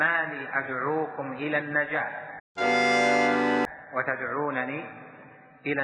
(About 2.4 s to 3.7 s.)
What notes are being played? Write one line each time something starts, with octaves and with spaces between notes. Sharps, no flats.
F#2 D3 G3 B3 D4 F5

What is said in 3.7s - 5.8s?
وتدعونني إلى